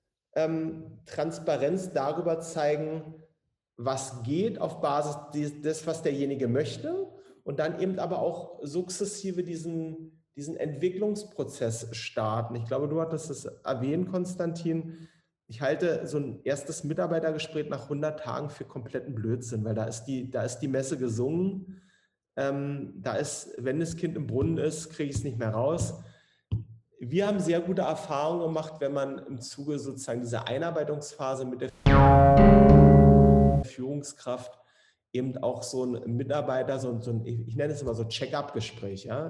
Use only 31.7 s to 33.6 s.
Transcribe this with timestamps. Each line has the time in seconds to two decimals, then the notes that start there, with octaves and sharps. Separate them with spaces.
31.86 E1 C#3
32.37 D1 G#3 G4
32.69 D2